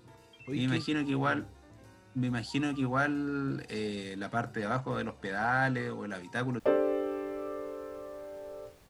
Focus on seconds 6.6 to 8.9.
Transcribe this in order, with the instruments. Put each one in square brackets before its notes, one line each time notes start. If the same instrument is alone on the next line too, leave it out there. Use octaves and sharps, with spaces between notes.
[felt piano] D4 G4 A4 C5 D5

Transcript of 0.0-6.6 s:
me imagino que igual, me imagino que igual eh, la parte de abajo de los pedales o el habitáculo